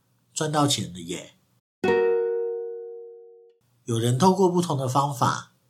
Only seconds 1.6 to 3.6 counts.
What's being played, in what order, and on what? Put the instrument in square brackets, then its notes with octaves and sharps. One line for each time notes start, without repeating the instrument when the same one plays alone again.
[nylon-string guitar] F#4 A#4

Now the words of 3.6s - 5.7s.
有人透过不同的方法